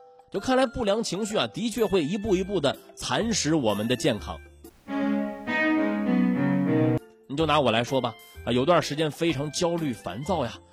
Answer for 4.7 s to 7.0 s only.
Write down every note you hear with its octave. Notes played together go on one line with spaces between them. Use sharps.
G#3 C#4
B3 D#4
G#3 C#4
F#3 B3
C#3 F#3
B2 D#3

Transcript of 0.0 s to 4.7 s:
就看来不良情绪啊，的确会一步一步的蚕食我们的健康。